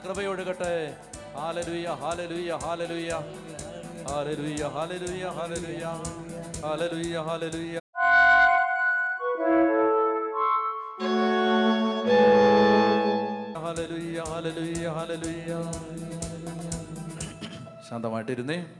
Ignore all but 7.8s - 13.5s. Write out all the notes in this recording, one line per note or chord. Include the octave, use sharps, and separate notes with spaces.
F5 F#5 C6 F#6
F#6
B4 C#6
E4 C#5 E5 F5
A4
C6 C#6 E6
A3 F#4 C#5
A2 G#3 B4 G#5 A5